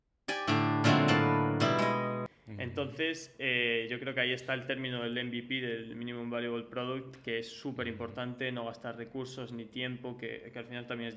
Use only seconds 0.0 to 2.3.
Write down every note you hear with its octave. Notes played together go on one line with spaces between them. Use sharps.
G4 D5 G#5
A2 D3 D4 G4
A#2 D3 F#3 G#3 A3 C4
A2 A#3 B4 A5
B2 G3 E4
G#3 D#5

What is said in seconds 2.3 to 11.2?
Entonces, eh, yo creo que ahí está el término del MVP, del Minimum Valuable Product, que es súper importante, no gastar recursos ni tiempo, que, que, al final también es